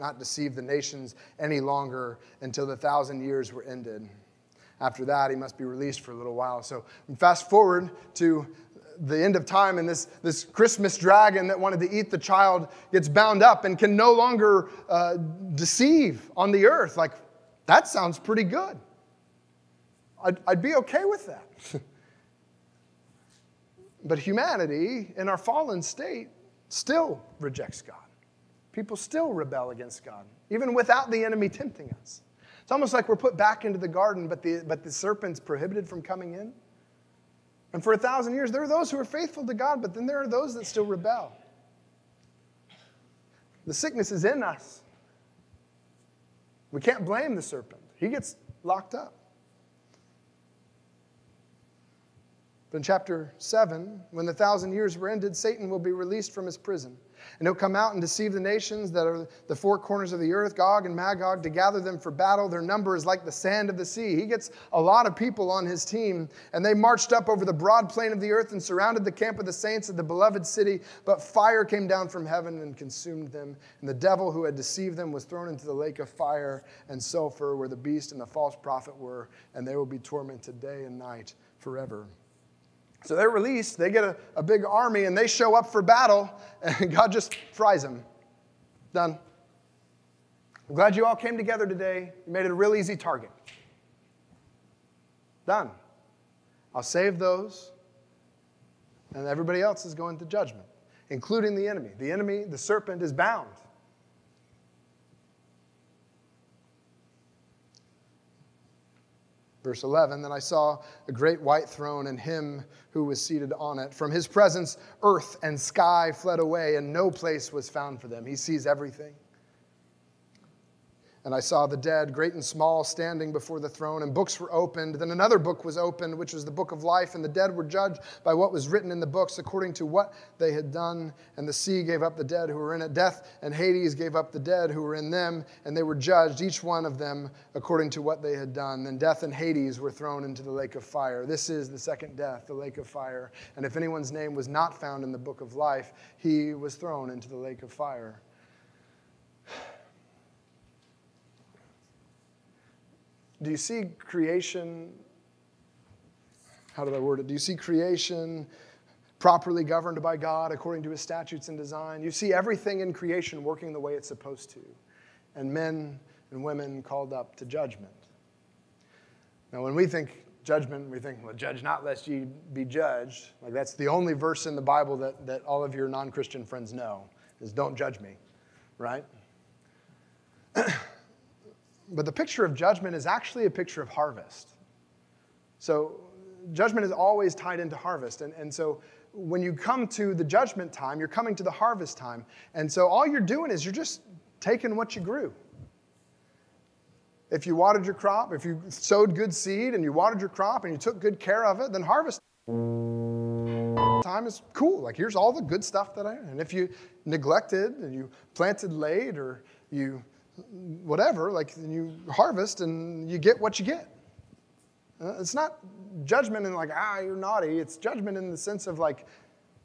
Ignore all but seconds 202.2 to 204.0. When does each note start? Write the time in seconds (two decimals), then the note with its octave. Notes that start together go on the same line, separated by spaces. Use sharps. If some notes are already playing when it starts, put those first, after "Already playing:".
202.48 A#2
203.77 A5 B5